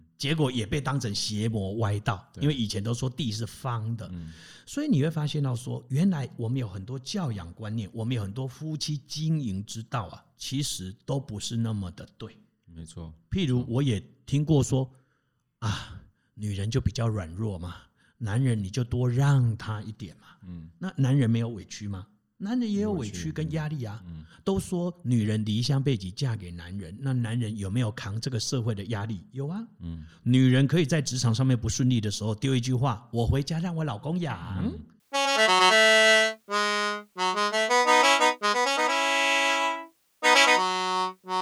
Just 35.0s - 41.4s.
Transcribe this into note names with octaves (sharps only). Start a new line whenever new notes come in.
C#4
C#4
A3
F#3
F#3
A3
G#3
F#3
G#3
A3
B3
B3 D#4
C#4 E4
B3 D#4
G#3
B3
C#4
B3 D#4
C#4 E4
B3 D#4
C#4 E4
B3 D#4
F#3
F#3